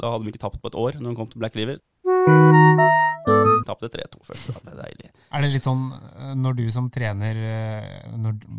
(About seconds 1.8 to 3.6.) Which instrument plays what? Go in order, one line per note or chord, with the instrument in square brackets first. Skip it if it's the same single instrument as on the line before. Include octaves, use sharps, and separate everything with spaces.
[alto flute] F#4
[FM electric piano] D#3 [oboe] B4
[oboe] A#5
[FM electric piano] E5 [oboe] A#5
[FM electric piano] G#2 B3 [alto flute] A4 [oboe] D5
[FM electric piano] A2 [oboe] D#6